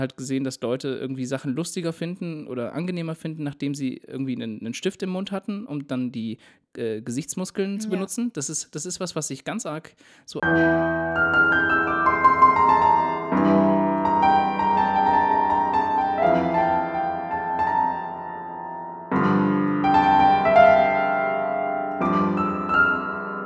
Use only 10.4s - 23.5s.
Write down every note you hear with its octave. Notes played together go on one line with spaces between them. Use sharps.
E2 E3 G6
F6
F6
G6
E6
D6
C6
C6
C6
A#5
A5
A#5
G2 E3
A#5
G5
A#5
A5
G5
A#5
A5
A#5
A#5
A5
G5
E5
F2 E3 F5
A5
G5
G5
A5
A5
A#5
G2 D3 F3
G5
A5
G5
G5
E5
F5
G2 F3 D6
E6
E6
F6